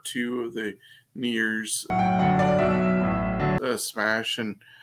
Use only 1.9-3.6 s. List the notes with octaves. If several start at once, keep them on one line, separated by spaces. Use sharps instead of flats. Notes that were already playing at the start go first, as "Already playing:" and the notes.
Already playing: B1 A2 F#3 F#5
G5
G1 G2 D3 F#3 F#5
D5
B1 B2 F#3 E5
A1 A2 F#3
D3 F#3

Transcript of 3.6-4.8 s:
uh, Smash, and